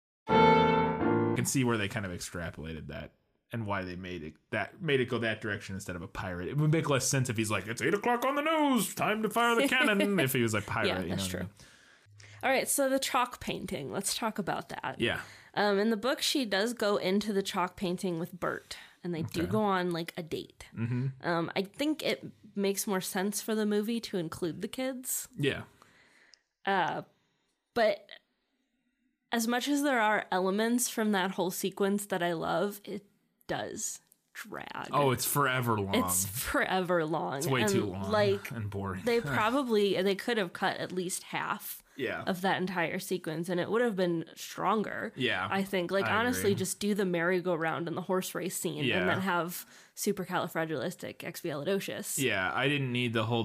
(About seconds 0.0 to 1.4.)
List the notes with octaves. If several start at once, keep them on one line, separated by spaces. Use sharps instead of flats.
F1 E2 C3 G3 A#3 A4
A2 E3 A#3 D4 F4